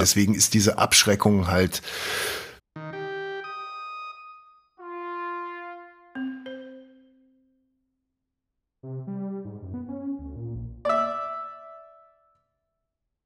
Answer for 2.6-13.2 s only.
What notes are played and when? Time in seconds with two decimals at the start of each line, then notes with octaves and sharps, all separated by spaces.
2.76 D#3
2.93 G4
3.44 D#6
4.80 F4
6.15 C4
6.46 C5
8.83 C3
9.07 G3
9.29 G3
9.45 G#2
9.62 F#2
9.74 B3
9.88 C#4
10.19 D2
10.36 A#2
10.55 A#1
10.85 D5 E5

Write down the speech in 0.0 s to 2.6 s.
Deswegen ist diese Abschreckung halt